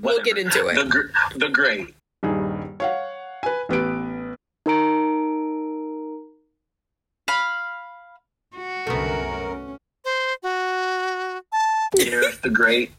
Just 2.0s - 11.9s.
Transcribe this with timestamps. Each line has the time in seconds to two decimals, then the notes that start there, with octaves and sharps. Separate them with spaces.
2.23 D#1 G2 D#4 G#4
2.80 C#5 F5 F#5
3.43 B4 G#5
3.69 A1 B3 B4 D7
4.66 D#4 A#4 A#5 D7
7.28 F5 B5
8.57 F#4
8.87 C2 F#2 D3 A3 B3 A#4
9.26 C#4
10.05 C5
10.43 F#4
11.52 A5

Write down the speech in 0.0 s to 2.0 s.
We'll get into it. The, gr- the Great.